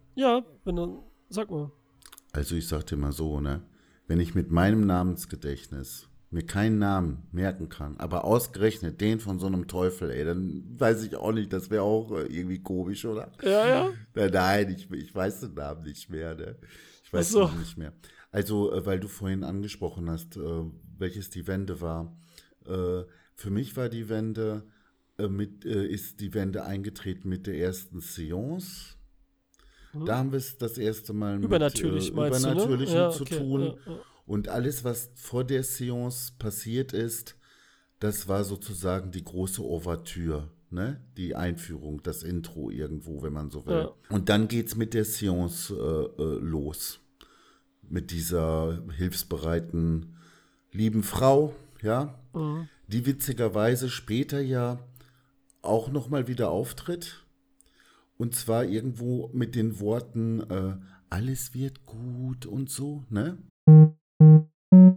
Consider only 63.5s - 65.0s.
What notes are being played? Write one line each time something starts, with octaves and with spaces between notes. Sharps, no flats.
D#3
D#3
F#3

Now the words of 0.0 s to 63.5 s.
Ja, wenn du, sag mal. Also ich sag dir mal so, ne? Wenn ich mit meinem Namensgedächtnis mir keinen Namen merken kann, aber ausgerechnet den von so einem Teufel, ey, dann weiß ich auch nicht, das wäre auch äh, irgendwie komisch, oder? Ja, ja. Nein, nein ich, ich weiß den Namen nicht mehr, ne? Ich weiß so. den nicht mehr. Also, äh, weil du vorhin angesprochen hast, äh, welches die Wende war. Äh, für mich war die Wende, äh, mit, äh, ist die Wende eingetreten mit der ersten Seance. Da haben wir es das erste Mal Mhm. Übernatürlich, mit meinst du, ne? Übernatürlichem Ja, zu okay, tun. ja, ja. Und alles, was vor der Seance passiert ist, das war sozusagen die große Ouvertüre, ne? Die Einführung, das Intro irgendwo, wenn man so will. Ja. Und dann geht's mit der Seance äh, äh, los. Mit dieser hilfsbereiten, lieben Frau, ja, Mhm. die witzigerweise später ja auch nochmal wieder auftritt. Und zwar irgendwo mit den Worten, äh, alles wird gut und so, ne?